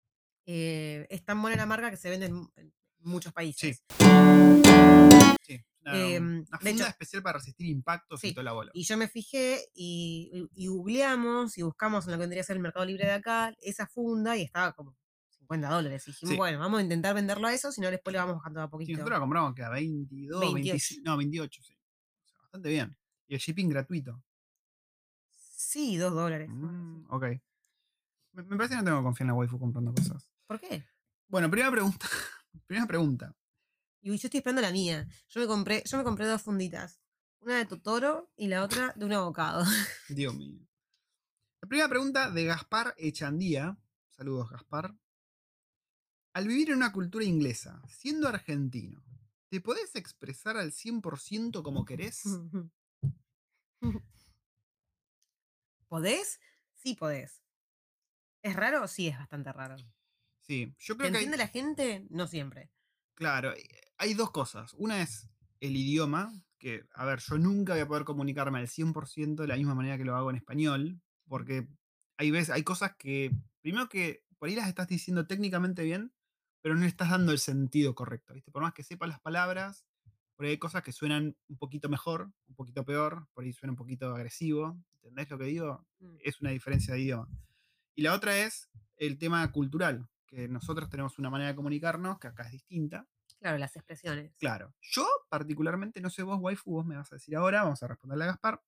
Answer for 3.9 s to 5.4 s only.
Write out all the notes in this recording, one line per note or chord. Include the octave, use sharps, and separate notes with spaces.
E2 D3 F#3 D4
E2 D3 F#3 D4
B3
C#4